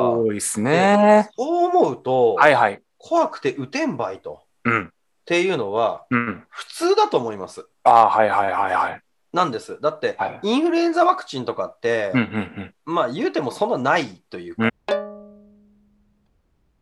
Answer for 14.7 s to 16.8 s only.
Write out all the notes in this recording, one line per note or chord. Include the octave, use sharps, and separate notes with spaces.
G#3 D5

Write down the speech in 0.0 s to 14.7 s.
多いですね。そう思うと、はいはい。怖くて打てんばいと。うん。っていうのはうん。普通だと思います。あはいはいはいはい。なんです。だって、はいインフルエンザワクチンとかって、うんうんまあ言うてもそんなないというか、うん。